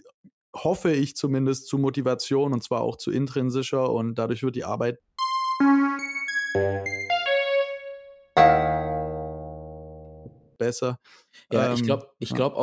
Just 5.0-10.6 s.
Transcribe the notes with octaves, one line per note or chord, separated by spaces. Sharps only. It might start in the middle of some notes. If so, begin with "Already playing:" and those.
C6
C#4
C#7
G#6
G2
C7
F5
C#5
D#2 D#3 E4 A#4 F5 F#5